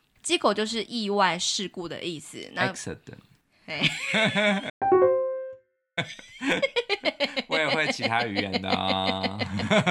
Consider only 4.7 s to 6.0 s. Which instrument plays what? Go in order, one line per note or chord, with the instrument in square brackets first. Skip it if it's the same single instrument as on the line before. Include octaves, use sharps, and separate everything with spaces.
[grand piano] G5
F#4
C5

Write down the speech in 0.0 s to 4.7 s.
事故就是意外事故的意思。那 Accident。